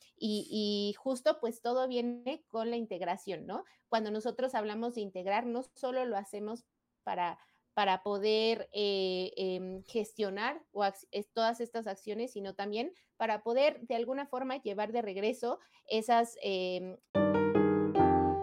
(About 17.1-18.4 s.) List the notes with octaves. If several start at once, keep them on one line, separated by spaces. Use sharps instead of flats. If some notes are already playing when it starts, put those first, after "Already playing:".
G2 D#3 D5
A#4
G2 D#3 G#4
F2 D#3 G4